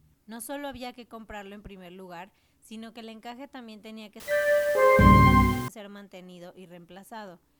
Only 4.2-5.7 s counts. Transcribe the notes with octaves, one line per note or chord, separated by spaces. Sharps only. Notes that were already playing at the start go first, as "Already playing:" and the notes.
D5 G6 B6
G#4 C5 D5
B1 G2 A#2 C#3 G3 C6
B2 G5